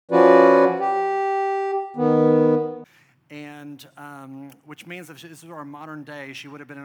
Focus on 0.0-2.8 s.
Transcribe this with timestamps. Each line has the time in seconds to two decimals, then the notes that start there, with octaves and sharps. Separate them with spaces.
0.11 F3 C#4 F4 F#4 B4 D5
0.80 G4
1.96 D#3 B3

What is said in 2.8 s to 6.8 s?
And um, which means if this is our modern day, she would have been in